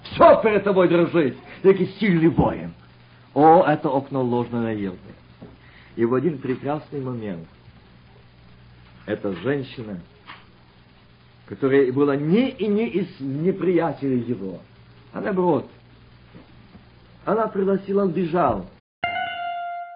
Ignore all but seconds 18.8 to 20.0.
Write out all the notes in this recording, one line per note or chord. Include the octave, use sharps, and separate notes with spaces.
F5
F#5
F5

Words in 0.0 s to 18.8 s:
Все перед тобой дрожит, ты такой сильный воин. О, это окно ложной надежды. И в один прекрасный момент эта женщина, которая была не и не из неприятелей его, а наоборот, она пригласила, он бежал.